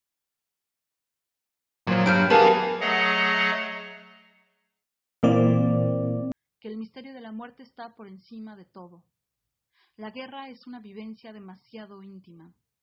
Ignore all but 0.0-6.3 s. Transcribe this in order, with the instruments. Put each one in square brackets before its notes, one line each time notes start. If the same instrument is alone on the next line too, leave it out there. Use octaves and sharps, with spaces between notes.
[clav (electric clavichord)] A#2 F3 [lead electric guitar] F#3
[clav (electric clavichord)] G2 [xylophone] F6 G6 D7
[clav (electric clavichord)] B3 [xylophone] G4 A5 [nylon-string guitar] G#4 A#4 F5 [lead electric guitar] B4 G#5
[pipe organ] F#3 A3 G#4 D#5 F#5 A#5
[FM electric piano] A#2 E3 A#3 C4 D5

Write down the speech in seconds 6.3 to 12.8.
que el misterio de la muerte está por encima de todo. La guerra es una vivencia demasiado íntima